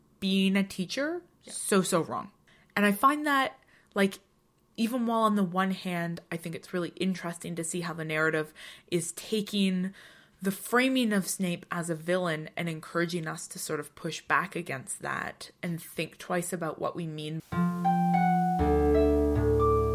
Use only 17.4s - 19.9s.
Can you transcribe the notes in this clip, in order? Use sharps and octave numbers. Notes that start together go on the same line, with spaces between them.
F3
G5
F#5
D2
E5
A2
D6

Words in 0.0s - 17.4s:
being a teacher so, so wrong. And I find that, like, even while on the one hand, I think it's really interesting to see how the narrative is taking the framing of Snape as a villain and encouraging us to sort of push back against that and think twice about what we mean